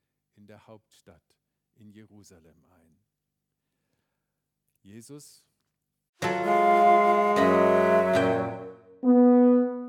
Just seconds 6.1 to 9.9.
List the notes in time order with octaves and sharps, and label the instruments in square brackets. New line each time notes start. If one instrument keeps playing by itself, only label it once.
[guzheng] F#3 A4 [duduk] F4
[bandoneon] G#3 [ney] F5
[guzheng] F#2 D#5 B5 [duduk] F#3 [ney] E5
[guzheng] F#2 A#2 G5
[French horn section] B3